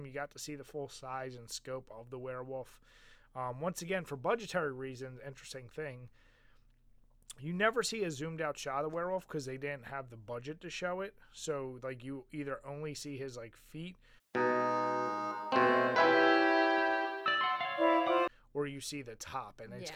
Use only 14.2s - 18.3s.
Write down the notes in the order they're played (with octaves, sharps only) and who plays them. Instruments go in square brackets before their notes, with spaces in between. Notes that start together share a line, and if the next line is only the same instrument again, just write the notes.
[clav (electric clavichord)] B2 [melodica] G#3 D#4
[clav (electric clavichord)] B2 C4 [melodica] G#3 A3 C5
[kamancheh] E4 G4 [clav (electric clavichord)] B4 E5 G#5 [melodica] C#5
[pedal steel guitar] D5 E6
F#5 C6
C#5 F5
[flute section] E4 C5 D5
[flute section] F4 C5 [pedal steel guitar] F#5 D6